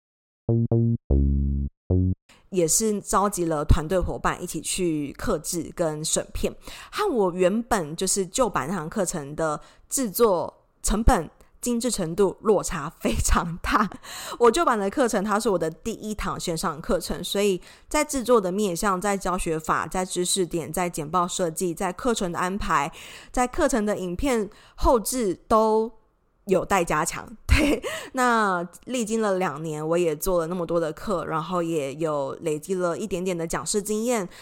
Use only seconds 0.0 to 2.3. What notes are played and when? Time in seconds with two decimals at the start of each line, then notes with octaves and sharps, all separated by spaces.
0.49 A#2
0.71 A#2
1.10 C#2
1.90 F#2